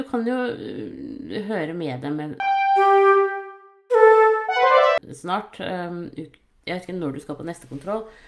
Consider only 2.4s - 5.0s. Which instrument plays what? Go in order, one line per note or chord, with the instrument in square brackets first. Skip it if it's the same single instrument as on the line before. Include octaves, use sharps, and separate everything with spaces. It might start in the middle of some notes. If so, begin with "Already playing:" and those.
Already playing: [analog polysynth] G5
[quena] G4
B4
A4
[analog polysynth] F#5
B4
C5
D5
E5